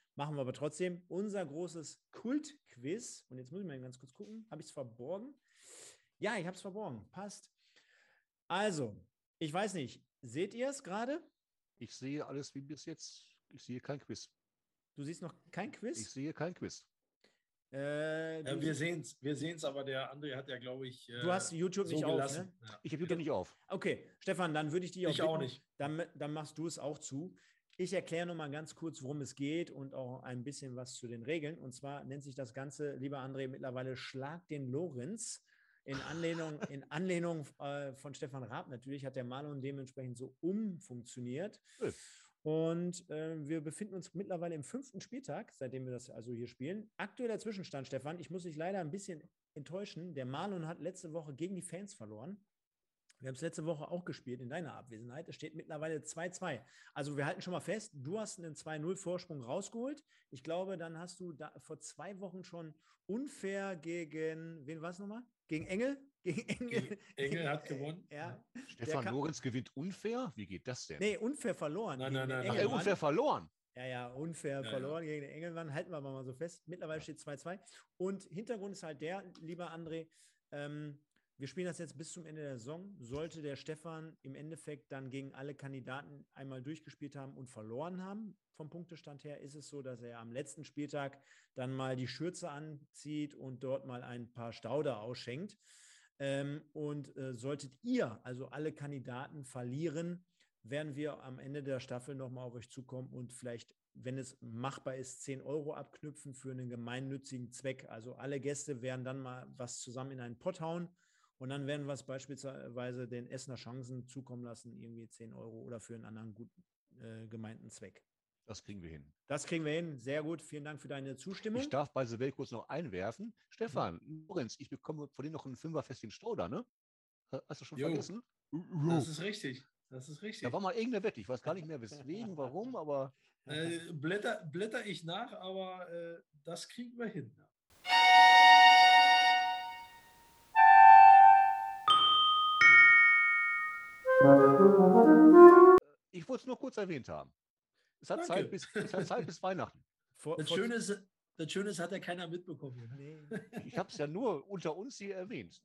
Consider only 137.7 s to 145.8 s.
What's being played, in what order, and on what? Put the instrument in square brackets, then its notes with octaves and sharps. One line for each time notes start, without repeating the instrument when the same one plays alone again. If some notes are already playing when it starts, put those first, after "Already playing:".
[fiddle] F#5 A#5
[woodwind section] F#5 G5 A5
[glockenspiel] D#6 G7
F6 A#6 C#7
[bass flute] C5
C#3
G#4
G3
F#3
A#3
D#4
F4
F#4